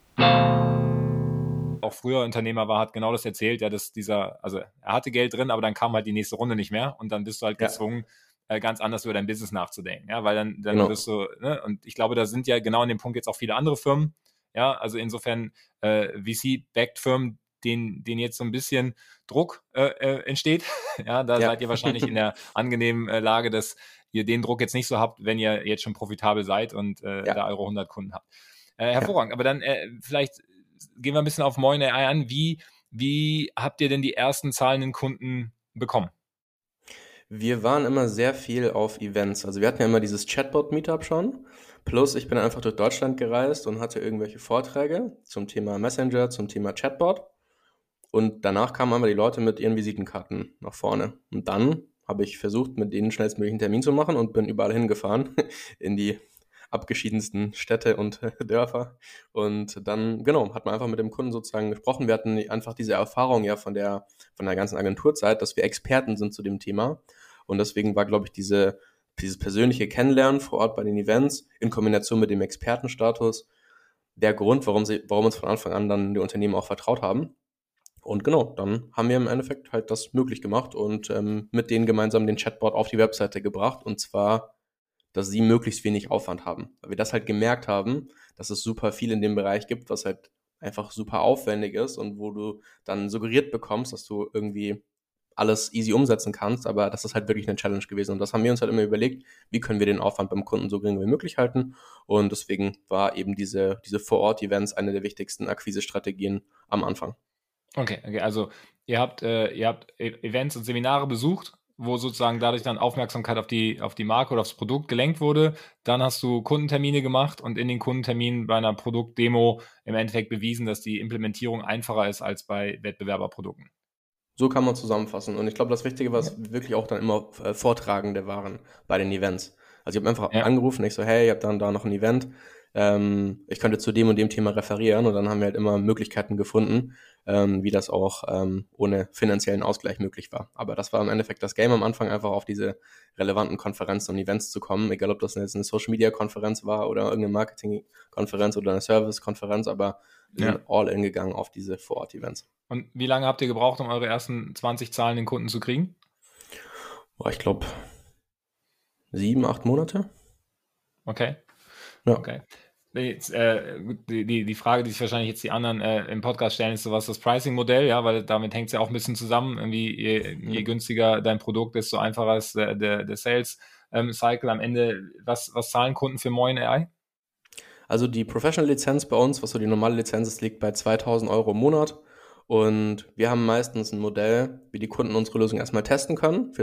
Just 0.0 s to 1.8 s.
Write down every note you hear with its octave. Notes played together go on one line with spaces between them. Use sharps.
D#2 B2 A3 G4 C5 F5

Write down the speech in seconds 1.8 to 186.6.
auch früher Unternehmer war, hat genau das erzählt, ja, dass dieser, also er hatte Geld drin, aber dann kam halt die nächste Runde nicht mehr und dann bist du halt gezwungen, ja äh, ganz anders über dein Business nachzudenken, ja, weil dann, dann genau. wirst du, ne, und ich glaube, da sind ja genau an dem Punkt jetzt auch viele andere Firmen, ja, also insofern äh, VC-backed Firmen, den, den jetzt so ein bisschen Druck äh, äh, entsteht, ja, da ja. seid ihr wahrscheinlich in der angenehmen äh, Lage, dass ihr den Druck jetzt nicht so habt, wenn ihr jetzt schon profitabel seid und äh, ja. da eure 100 Kunden habt. Äh, hervorragend, ja. aber dann äh, vielleicht gehen wir ein bisschen auf Moin AI an. Wie, wie habt ihr denn die ersten zahlenden Kunden bekommen? Wir waren immer sehr viel auf Events. Also wir hatten ja immer dieses Chatbot-Meetup schon. Plus ich bin einfach durch Deutschland gereist und hatte irgendwelche Vorträge zum Thema Messenger, zum Thema Chatbot. Und danach kamen aber die Leute mit ihren Visitenkarten nach vorne. Und dann habe ich versucht, mit denen schnellstmöglich einen Termin zu machen und bin überall hingefahren in die abgeschiedensten Städte und Dörfer. Und dann, genau, hat man einfach mit dem Kunden sozusagen gesprochen. Wir hatten einfach diese Erfahrung ja von der, von der ganzen Agenturzeit, dass wir Experten sind zu dem Thema. Und deswegen war, glaube ich, diese, dieses persönliche Kennenlernen vor Ort bei den Events in Kombination mit dem Expertenstatus der Grund, warum sie, warum uns von Anfang an dann die Unternehmen auch vertraut haben. Und genau, dann haben wir im Endeffekt halt das möglich gemacht und ähm, mit denen gemeinsam den Chatbot auf die Webseite gebracht. Und zwar, dass sie möglichst wenig Aufwand haben. Weil wir das halt gemerkt haben, dass es super viel in dem Bereich gibt, was halt einfach super aufwendig ist und wo du dann suggeriert bekommst, dass du irgendwie alles easy umsetzen kannst, aber das ist halt wirklich eine Challenge gewesen. Und das haben wir uns halt immer überlegt, wie können wir den Aufwand beim Kunden so gering wie möglich halten. Und deswegen war eben diese, diese Vor-Ort-Events eine der wichtigsten Akquise-Strategien am Anfang. Okay, okay, also ihr habt, äh, ihr habt e-, Events und Seminare besucht, wo sozusagen dadurch dann Aufmerksamkeit auf die, auf die Marke oder aufs Produkt gelenkt wurde. Dann hast du Kundentermine gemacht und in den Kundenterminen bei einer Produktdemo im Endeffekt bewiesen, dass die Implementierung einfacher ist als bei Wettbewerberprodukten. So kann man zusammenfassen. Und ich glaube, das Wichtige, was ja. wirklich auch dann immer äh, Vortragende waren bei den Events. Also ich habe einfach ja. angerufen, ich so, hey, ihr habt dann da noch ein Event, ähm, ich könnte zu dem und dem Thema referieren und dann haben wir halt immer Möglichkeiten gefunden, ähm, wie das auch ähm, ohne finanziellen Ausgleich möglich war. Aber das war im Endeffekt das Game am Anfang, einfach auf diese relevanten Konferenzen und Events zu kommen, egal ob das jetzt eine Social-Media-Konferenz war oder irgendeine Marketing-Konferenz oder eine Service-Konferenz, aber wir ja. sind all in gegangen auf diese Vor-Ort-Events. Und wie lange habt ihr gebraucht, um eure ersten 20 zahlenden Kunden zu kriegen? Boah, ich glaube sieben, acht Monate. Okay. Ja. Okay. Jetzt, äh, die, die, die Frage, die sich wahrscheinlich jetzt die anderen äh, im Podcast stellen, ist so was das Pricing-Modell, ja, weil damit hängt es ja auch ein bisschen zusammen. Irgendwie, je, je günstiger dein Produkt, desto einfacher ist der, der, der Sales-Cycle. Ähm, Am Ende, was, was zahlen Kunden für Moin AI? Also die Professional-Lizenz bei uns, was so die normale Lizenz ist, liegt bei 2000 Euro im Monat. Und wir haben meistens ein Modell, wie die Kunden unsere Lösung erstmal testen können für